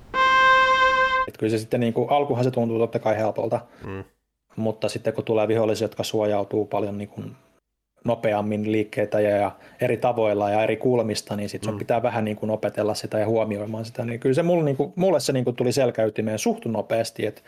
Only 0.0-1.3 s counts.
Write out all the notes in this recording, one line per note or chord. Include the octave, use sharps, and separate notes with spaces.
C5